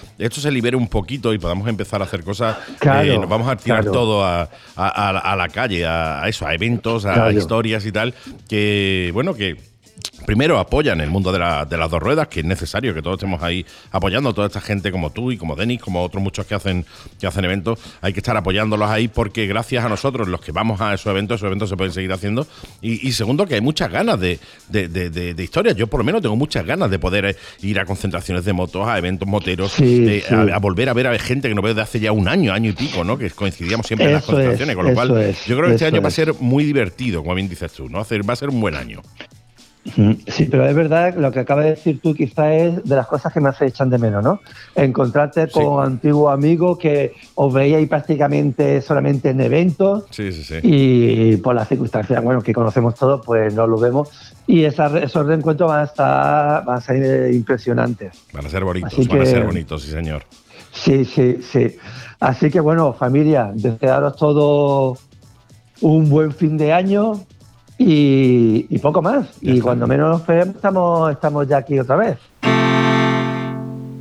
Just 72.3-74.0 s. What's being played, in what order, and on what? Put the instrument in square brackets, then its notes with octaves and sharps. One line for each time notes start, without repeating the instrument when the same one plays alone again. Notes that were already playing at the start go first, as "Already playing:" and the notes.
[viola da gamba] C3 F3 A3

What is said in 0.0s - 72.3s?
esto se libere un poquito y podamos empezar a hacer cosas, Claro, eh, nos vamos a tirar claro. todo a, a- a la- a la calle, a, a eso, a eventos, a, Claro. historias y tal, que, bueno, que primero apoyan el mundo de, las dos ruedas, que es necesario que todos estemos ahí apoyando a toda esta gente como tú y como Denis, como otros muchos que hacen, que hacen eventos. Hay que estar apoyándolos ahí porque gracias a nosotros, los que vamos a esos eventos, esos eventos se pueden seguir haciendo. Y, segundo, que hay muchas ganas de, de, historias. Yo por lo menos tengo muchas ganas de poder eh, ir a concentraciones de motos, a eventos moteros, eh, A, volver a ver a gente que no veo de hace ya un año, año y pico, ¿no? Que coincidíamos siempre en las concentraciones, con lo cual yo creo que este año va a ser muy divertido, como bien dices tú, ¿no? Va a ser un buen año. Sí, pero es verdad, lo que acaba de decir tú quizá es de las cosas que más se echan de menos, ¿no? Encontrarte con un antiguo amigo que os veíais prácticamente solamente en eventos sí, sí, sí. y por las circunstancias, bueno, que conocemos todos, pues no lo vemos. Y esos reencuentros van a, estar, van a ser impresionantes. Van a ser bonitos, van a ser bonitos, sí señor. Sí, sí, sí. Así que bueno, familia, desearos todo un buen fin de año, y, poco más. y cuando menos lo esperemos, estamos, estamos ya aquí otra vez.